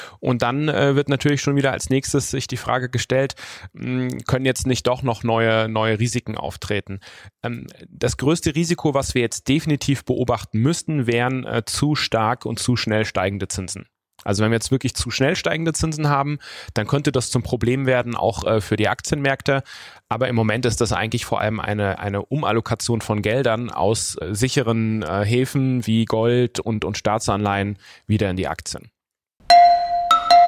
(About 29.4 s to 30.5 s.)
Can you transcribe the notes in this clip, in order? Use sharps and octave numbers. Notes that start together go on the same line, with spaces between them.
F5
E6
F5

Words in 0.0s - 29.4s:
und dann äh, wird natürlich schon wieder als nächstes sich die Frage gestellt, mh, hm, können jetzt nicht doch noch neue, neue Risiken auftreten. Ähm, das größte Risiko, was wir jetzt definitiv beobachten müssten, wären äh, zu stark und zu schnell steigende Zinsen. Also wenn wir jetzt wirklich zu schnell steigende Zinsen haben, dann könnte das zum Problem werden, auch äh, für die Aktienmärkte. Aber im Moment ist das eigentlich vor allem eine, eine Umallokation von Geldern aus äh, sicheren äh, Häfen wie Gold und, und Staatsanleihen wieder in die Aktien.